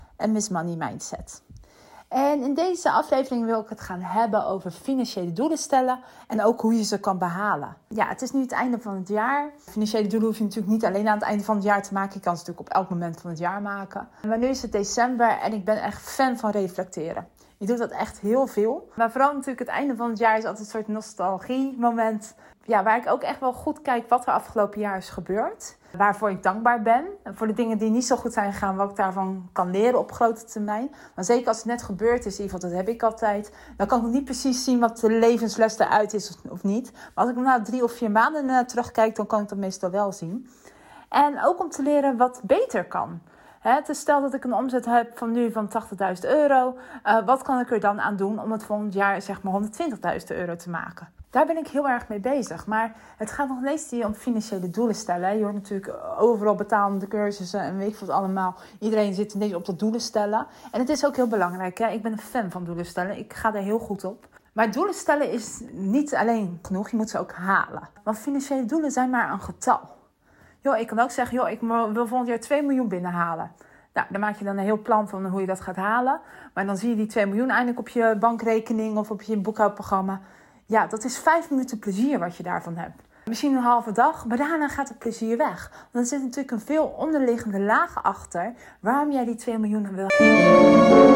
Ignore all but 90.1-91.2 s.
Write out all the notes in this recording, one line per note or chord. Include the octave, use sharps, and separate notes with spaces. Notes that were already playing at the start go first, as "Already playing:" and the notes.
Already playing: D5
A3 D4
F3 C#5
A3 D4
A#3
C#4 F#4 A4 C5